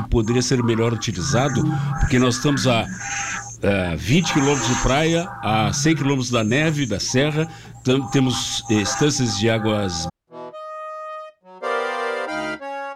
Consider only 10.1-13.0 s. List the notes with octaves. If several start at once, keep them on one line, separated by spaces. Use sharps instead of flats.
B2 E3
D#5
F#3
B3 G4 A#4 C5 D5 F5
D2 D#4 F5 G5 B5 F6
C#4 C#5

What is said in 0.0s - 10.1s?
poderia ser melhor utilizado, porque nós estamos a, a 20 quilômetros de praia, a 100 quilômetros da neve, da serra, temos estâncias de águas